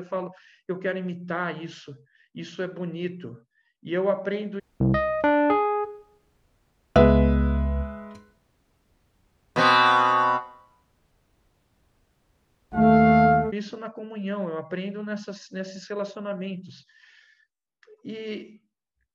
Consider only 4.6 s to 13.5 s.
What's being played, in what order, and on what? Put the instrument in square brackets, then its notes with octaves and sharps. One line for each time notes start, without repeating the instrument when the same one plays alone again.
[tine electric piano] C2
D#5
D4
G#4
[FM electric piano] C#2 B3 [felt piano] G#3 B4 E5
[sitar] B2 B3 C4
[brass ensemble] D#2 F5 [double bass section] A3